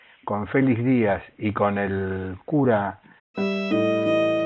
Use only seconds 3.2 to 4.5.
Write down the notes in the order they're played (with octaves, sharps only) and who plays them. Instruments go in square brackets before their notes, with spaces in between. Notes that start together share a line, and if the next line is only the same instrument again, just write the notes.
[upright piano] G3 [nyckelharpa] E5
[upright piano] A2 [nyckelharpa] D#5
[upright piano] E3 [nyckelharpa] D#5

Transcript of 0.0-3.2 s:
con Félix Díaz y con el cura